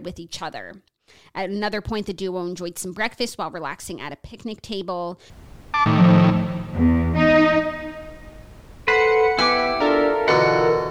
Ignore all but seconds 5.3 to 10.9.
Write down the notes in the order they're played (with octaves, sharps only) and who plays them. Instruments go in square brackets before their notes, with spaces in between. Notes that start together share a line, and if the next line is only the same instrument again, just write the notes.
[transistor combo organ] A5 D6
A2 D#3
[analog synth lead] F3
[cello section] E2
D#4
[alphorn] A4 [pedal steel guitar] B4 C5 [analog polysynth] F#5 C#7
[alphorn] B3 [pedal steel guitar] E4 G4 D6 [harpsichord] G#5
[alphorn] D4 [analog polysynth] F4 A4 A#4
[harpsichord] B2 D3 [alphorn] E3 [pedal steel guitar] F#5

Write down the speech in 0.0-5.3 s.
with each other. At another point, the duo enjoyed some breakfast while relaxing at a picnic table.